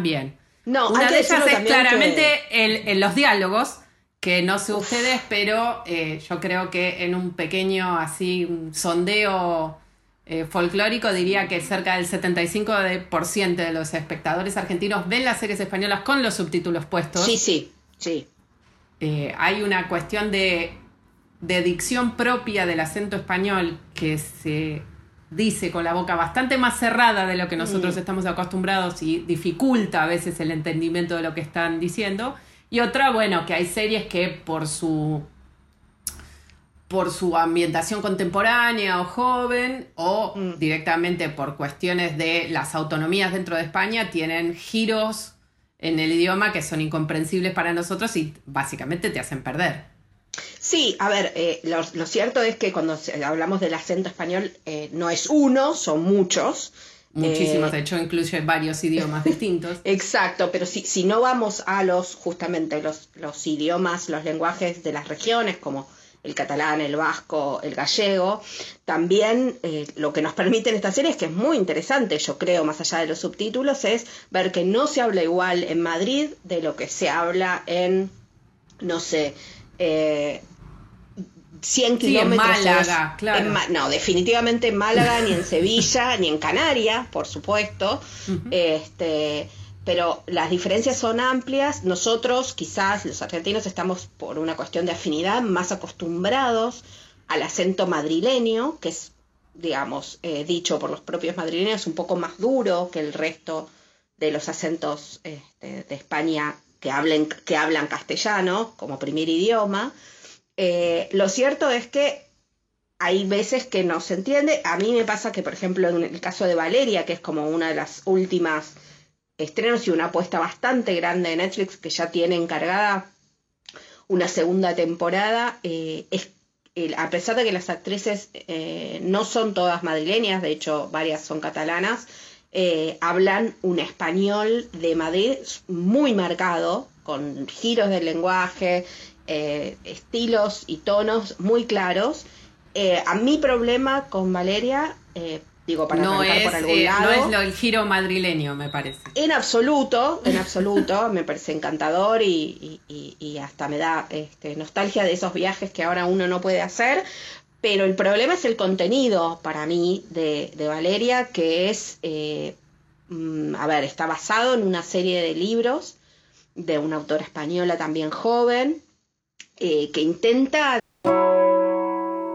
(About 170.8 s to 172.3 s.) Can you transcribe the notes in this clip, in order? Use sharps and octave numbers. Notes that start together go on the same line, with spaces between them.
F#3 E4 C#5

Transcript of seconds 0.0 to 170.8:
bien. No, Una de ellas es claramente que- el, en los diálogos, que no sé ustedes, pero eh, yo creo que en un pequeño así un sondeo eh, folclórico diría que cerca del 75% de, por ciento de los espectadores argentinos ven las series españolas con los subtítulos puestos. Sí, sí, sí. Eh, hay una cuestión de, de dicción propia del acento español que se dice con la boca bastante más cerrada de lo que nosotros estamos acostumbrados y dificulta a veces el entendimiento de lo que están diciendo. Y otra, bueno, que hay series que por su por su ambientación contemporánea o joven o Mm. directamente por cuestiones de las autonomías dentro de España tienen giros en el idioma que son incomprensibles para nosotros y básicamente te hacen perder. Sí, a ver, eh, lo, lo cierto es que cuando hablamos del acento español eh, no es uno, son muchos. Muchísimos, Eh, de hecho incluye varios idiomas distintos. Exacto, pero si, si no vamos a los, justamente los, los idiomas, los lenguajes de las regiones, como el catalán, el vasco, el gallego, también eh, lo que nos permiten estas series, que es muy interesante, yo creo, más allá de los subtítulos, es ver que no se habla igual en Madrid de lo que se habla en, no sé, eh, 100 Sí, en kilómetros. Málaga, claro. en no, definitivamente en Málaga, ni en Sevilla, ni en Canarias, por supuesto. Este, pero las diferencias son amplias. Nosotros, quizás los argentinos, estamos por una cuestión de afinidad más acostumbrados al acento madrileño, que es, digamos, eh, dicho por los propios madrileños, un poco más duro que el resto de los acentos este, de España que, hablen, que hablan castellano como primer idioma. Eh, lo cierto es que hay veces que no se entiende. A mí me pasa que, por ejemplo, en el caso de Valeria, que es como una de las últimas estrenos y una apuesta bastante grande de Netflix que ya tiene encargada una segunda temporada, eh, es, a pesar de que las actrices eh, no son todas madrileñas, de hecho varias son catalanas, hablan un español de Madrid muy marcado, con giros del lenguaje, eh, estilos y tonos muy claros. Eh, a mi problema con Valeria, eh, digo, para no, arrancar es, por algún lado, no es lo, el giro madrileño, me parece. en absoluto, en absoluto, me parece encantador y, y- y- hasta me da este, nostalgia de esos viajes que ahora uno no puede hacer, pero el problema es el contenido para mí de, de Valeria, que es, mm, a ver, está basado en una serie de libros de una autora española también joven, eh, que intenta